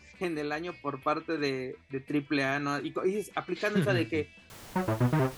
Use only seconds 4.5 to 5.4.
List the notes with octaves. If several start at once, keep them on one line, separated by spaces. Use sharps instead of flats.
F#3
A2
B2
D#3
C3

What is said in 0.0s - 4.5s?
en el año por parte de, de AAA, ¿no? Y, aplicando esa de que